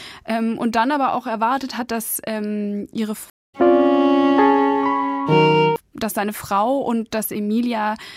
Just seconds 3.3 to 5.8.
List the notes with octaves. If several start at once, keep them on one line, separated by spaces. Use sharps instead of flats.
C4 C#4 F4 D5
G#4 A5
B5 C#6
D#3 F#3 A#4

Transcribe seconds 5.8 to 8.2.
dass seine Frau und dass Emilia